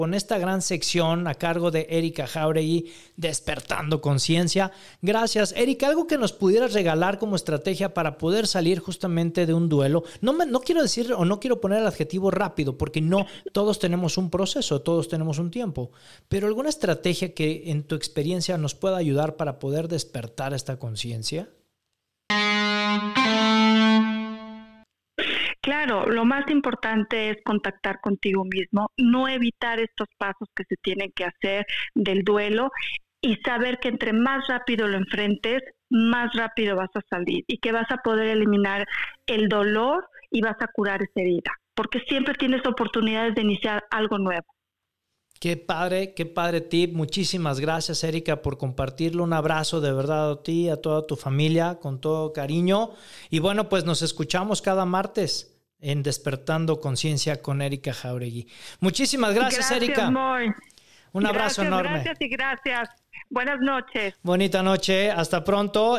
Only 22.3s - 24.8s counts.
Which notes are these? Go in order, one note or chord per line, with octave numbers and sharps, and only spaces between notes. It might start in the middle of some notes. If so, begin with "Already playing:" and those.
Already playing: G#3
C4
A3